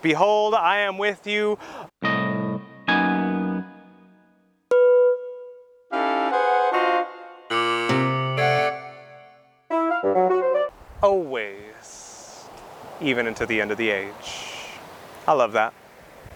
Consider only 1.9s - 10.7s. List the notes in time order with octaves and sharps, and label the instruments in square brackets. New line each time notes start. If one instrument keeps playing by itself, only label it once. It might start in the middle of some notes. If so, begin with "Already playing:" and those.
[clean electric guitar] C2 A2 D#5
F#2 A#3 B3 D#4 G#5
[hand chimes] B4
[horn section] C#4 D#4 E4 G4 A4 F5
G#4 B4 C5 F#5
D4 F4 F#4 C5 D#5 F5
[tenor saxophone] A#2 [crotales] D6 C#7 F#7
[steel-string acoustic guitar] C3
[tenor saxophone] A3 [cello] D5 F#5 [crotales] G#6 C7 D7
[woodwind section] E4
F5
G2
F#3
F#4
C5
D5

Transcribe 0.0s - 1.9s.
Behold, I am with you